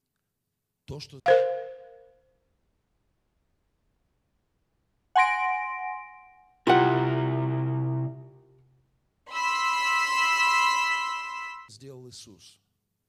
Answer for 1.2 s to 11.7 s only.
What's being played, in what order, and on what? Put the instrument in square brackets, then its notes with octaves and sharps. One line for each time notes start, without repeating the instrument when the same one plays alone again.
[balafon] A#4 C5 F5
[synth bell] F#5 G#5 C6 A#6 D7
[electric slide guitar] C3 E4 A#4 [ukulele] F4 G4 F#5
[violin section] B5 C6 E6 B6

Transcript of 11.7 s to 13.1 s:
сделал Иисус–